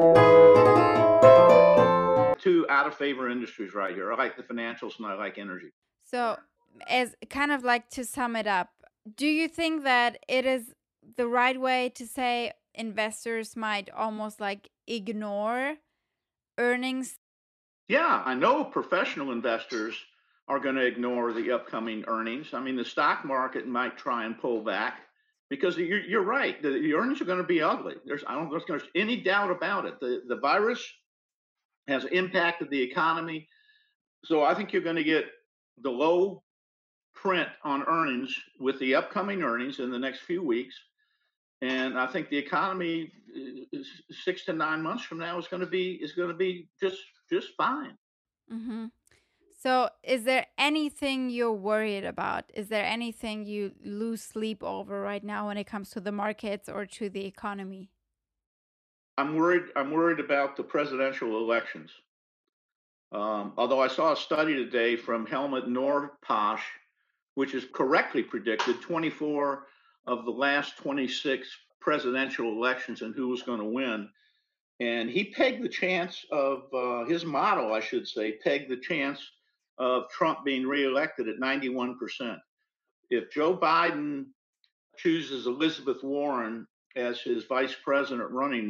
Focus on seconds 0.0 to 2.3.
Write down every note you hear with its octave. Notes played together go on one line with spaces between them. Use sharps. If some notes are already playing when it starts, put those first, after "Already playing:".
Already playing: E3
G#2 G#4 B4
G#3 A4
G#4
F4 A4
E4
C5 E5
F3
B4 D5
F2 A4 C5
D3